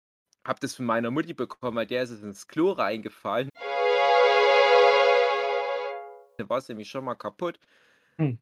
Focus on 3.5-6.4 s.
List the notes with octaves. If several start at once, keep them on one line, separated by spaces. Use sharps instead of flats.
G#4 B4 C#5 F5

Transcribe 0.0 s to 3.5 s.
Hab das von meiner Mutti bekommen, weil der ist es ins Klo reingefallen.